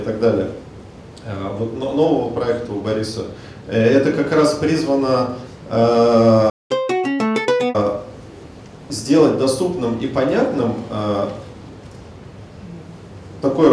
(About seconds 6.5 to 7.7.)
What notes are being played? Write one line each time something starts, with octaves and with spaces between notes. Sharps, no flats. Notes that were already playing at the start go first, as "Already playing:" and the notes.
C5
F#4
C#4
A3
A4
B4
B3